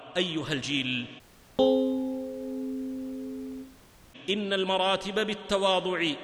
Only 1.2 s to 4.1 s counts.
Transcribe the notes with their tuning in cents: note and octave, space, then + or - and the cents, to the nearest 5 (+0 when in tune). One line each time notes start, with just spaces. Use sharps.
C4 +0 G#4 +35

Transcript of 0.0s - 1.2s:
أيها الجيل